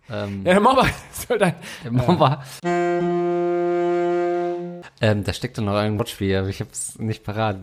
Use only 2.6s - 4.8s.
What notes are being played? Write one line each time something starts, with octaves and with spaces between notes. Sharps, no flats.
F3
F3